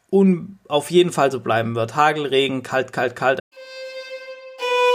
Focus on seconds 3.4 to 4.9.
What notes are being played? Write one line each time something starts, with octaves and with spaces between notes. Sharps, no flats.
C5
B4